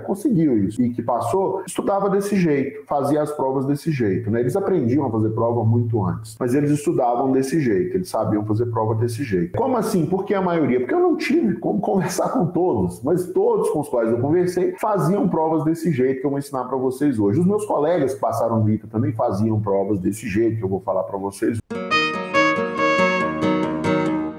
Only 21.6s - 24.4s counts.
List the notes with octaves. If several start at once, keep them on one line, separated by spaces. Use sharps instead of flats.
F#3 A#3
D#3 D#5
F#3 A#3
D#3 C#5
F#3 A#3
D#3 C#5
F#3 A#3
D#2
D#3 F#3 B3
D#2
D#3 F#3 B3
D#2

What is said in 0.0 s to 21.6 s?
conseguiu isso e que passou, estudava desse jeito, fazia as provas desse jeito, né? Eles aprendiam a fazer prova muito antes, mas eles estudavam desse jeito, eles sabiam fazer prova desse jeito. Como assim? Por que a maioria? Porque eu não tive como conversar com todos todos, mas todos com os quais eu conversei faziam provas desse jeito que eu vou ensinar para vocês hoje. Os meus colegas que passaram no ITA também faziam provas desse jeito que eu vou falar para vocês